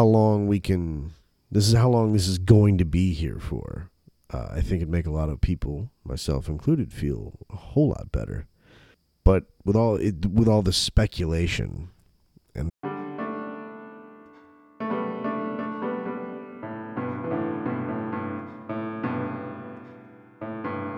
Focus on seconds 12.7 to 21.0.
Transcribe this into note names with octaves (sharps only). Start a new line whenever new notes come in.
D3 G3
A3 D4
A3
G3 B3
A3 D4
A3 D4
G3 B3
G3 B3
A2
G2 B2
E3
A2 D3
G2 B2
A2
G2
A2
G2 B2
A2
G2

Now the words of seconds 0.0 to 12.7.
long we can this is how long this is going to be here for. Uh, I think it'd make a lot of people, myself included, feel a whole lot better. But with all it, with all the speculation and